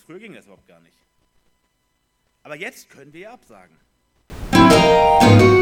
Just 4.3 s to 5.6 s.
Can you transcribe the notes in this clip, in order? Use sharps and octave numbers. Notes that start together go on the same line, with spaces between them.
C4 E4
A#4 D#5 F5 G5 G#5 A#5
G#2 B3 D#4 F4
F#4 F#5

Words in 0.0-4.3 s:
Früher ging das überhaupt gar nicht. Aber jetzt können wir ja absagen.